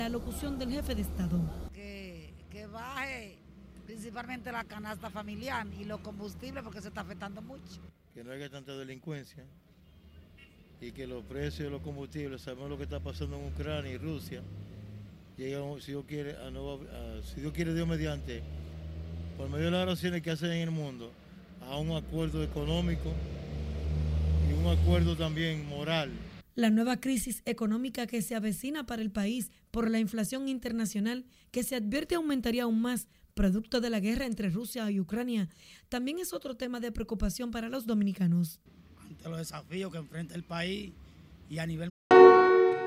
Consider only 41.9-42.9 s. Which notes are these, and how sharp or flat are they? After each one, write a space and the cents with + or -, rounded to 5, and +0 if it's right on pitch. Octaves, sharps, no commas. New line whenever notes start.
F#4 +0 A#4 -35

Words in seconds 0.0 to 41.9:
la locución del jefe de Estado. Que, baje principalmente la canasta familiar y los combustibles porque se está afectando mucho. Que no haya tanta delincuencia y que los precios de los combustibles, sabemos lo que está pasando en Ucrania y Rusia, si Dios quiere, a si Dios quiere, Dios mediante, por medio de las oraciones que hacen en el mundo, a un acuerdo económico y un acuerdo también moral. La nueva crisis económica que se avecina para el país por la inflación internacional que se advierte aumentaría aún más producto de la guerra entre Rusia y Ucrania, también es otro tema de preocupación para los dominicanos. Ante los desafíos que enfrenta el país y a nivel